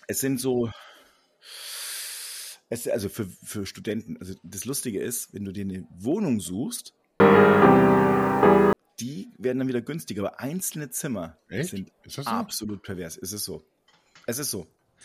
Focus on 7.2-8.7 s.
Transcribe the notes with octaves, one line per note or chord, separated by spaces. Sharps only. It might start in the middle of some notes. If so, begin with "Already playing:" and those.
Already playing: G#1 G2 G3 A#4
G#4
E2 C3 G3 G4
E2 E3 G3 G#4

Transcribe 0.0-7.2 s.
es sind so, es, also für, für Studenten, also das Lustige ist, wenn du dir eine Wohnung suchst,